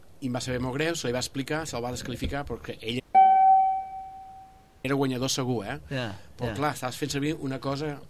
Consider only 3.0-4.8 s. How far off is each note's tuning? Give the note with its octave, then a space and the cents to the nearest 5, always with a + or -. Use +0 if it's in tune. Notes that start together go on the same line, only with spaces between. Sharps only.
G5 -40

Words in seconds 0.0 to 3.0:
I em va saber molt greu, se li va explicar, se'l va descalificar, perquè ell